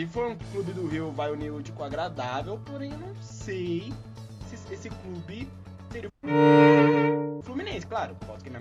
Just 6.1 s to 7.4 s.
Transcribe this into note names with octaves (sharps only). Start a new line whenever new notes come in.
D3 A#4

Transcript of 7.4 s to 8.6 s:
o Fluminense. Claro, posso queimar